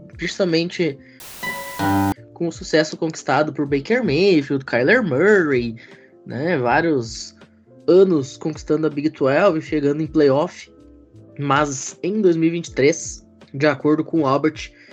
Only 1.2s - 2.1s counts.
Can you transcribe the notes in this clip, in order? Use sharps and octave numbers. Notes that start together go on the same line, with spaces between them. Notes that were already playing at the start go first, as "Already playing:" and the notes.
B5
G2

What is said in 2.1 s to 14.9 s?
com o sucesso conquistado por Baker Mayfield, Kyler Murray, né? Vários anos conquistando a Big 12 e chegando em playoff. Mas em 2023, de acordo com o Albert,